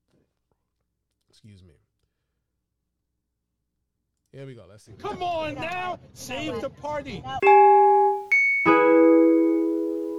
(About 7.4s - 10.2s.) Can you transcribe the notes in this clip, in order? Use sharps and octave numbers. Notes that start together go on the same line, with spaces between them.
G4 G#5 E7
C#7
E4 G#4 B4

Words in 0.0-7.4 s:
Excuse me. Here we go. Let's see. Come on now, save the party,